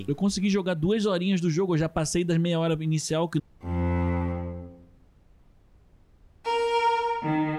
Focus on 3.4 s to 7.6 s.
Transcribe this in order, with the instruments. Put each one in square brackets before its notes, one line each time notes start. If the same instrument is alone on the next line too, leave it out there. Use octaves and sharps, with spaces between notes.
[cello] F2
[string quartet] A#4
D#3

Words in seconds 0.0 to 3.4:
Eu consegui jogar duas horinhas do jogo, eu já passei das meia hora inicial, que